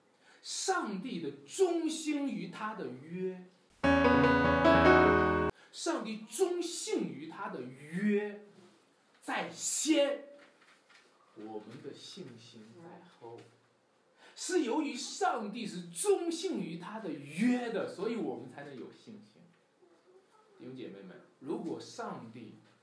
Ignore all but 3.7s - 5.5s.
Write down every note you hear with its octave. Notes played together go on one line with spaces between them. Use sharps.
E2 C#4
B3
C#3
B3
E2 C#4
C#4 E4
E2
D#4 F#4
G#3